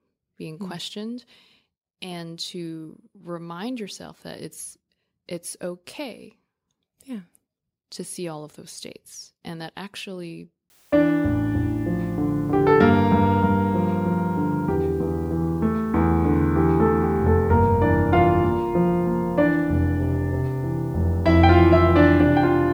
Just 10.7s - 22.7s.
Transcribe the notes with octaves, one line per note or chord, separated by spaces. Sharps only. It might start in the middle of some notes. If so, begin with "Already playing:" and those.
E3 D4 D5
A1
A1
F3
D3
D3 G4
A4
G2 A#3 A#4
G2
G2
F3
F3
D3
E2 G4
E2
E3
A3
E2
D3
E3 G4
A3 A4
E3
G4
F1
A3 A4
G1 A#3 A#4
E3 D4 D5
E3 F4 F5
A#3
F3
A#3
E3 D4 D5
F1
C3
C3
E3
F1
F2 E4 E5
G5
F4 F5
E3
E4 E5
E3
D4 D5
C3 D4 D5
G5
F4 F5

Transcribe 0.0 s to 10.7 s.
being hmm. questioned and to remind yourself that it's it's okay yeah to see all of those states and that actually